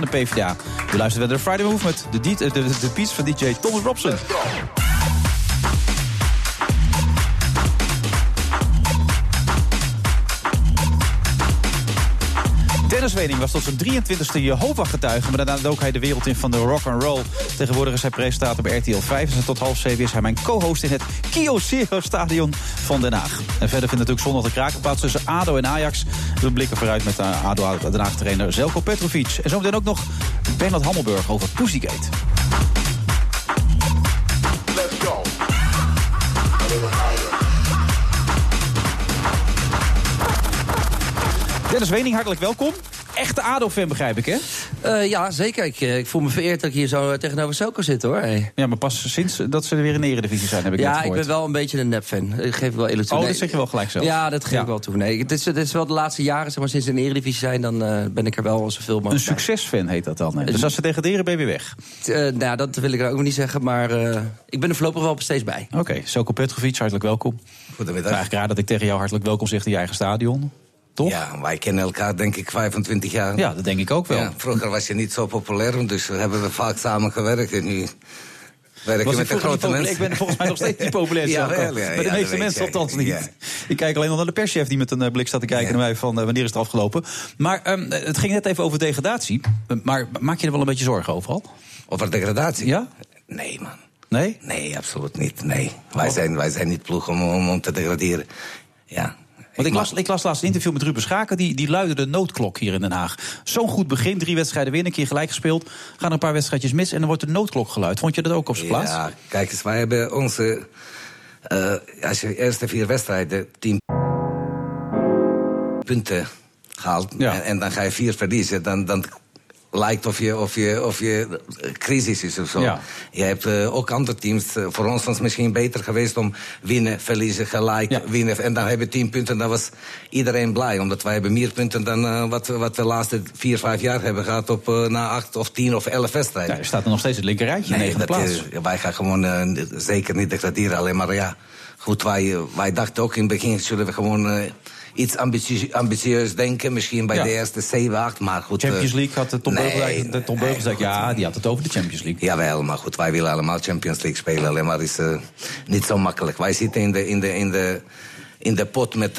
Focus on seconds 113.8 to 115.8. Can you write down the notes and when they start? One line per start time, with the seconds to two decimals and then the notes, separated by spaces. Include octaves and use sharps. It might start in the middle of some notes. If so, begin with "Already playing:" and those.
113.89 F#1 E2 C#3
114.92 A2 F#3 C4 D#4 G#4